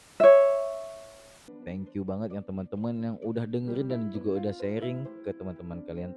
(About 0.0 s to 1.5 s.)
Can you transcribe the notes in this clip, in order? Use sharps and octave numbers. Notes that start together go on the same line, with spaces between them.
C#5 E5